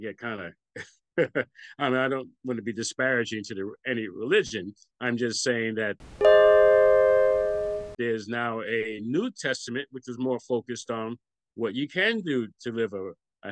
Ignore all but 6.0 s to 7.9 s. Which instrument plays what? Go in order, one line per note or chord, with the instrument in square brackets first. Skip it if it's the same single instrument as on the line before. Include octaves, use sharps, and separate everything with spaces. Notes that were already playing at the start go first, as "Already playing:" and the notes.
[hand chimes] G#4 D#5 [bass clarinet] C5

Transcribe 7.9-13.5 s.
there's now a New Testament, which is more focused on what you can do to live a, a